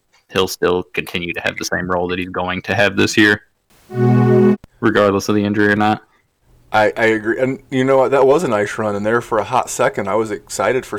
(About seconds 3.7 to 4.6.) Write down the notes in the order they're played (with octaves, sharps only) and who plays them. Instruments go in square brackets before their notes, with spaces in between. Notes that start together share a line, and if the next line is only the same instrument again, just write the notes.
[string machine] B2 G#3 F#4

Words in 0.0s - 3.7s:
he'll still continue to have the same role that he's going to have this year,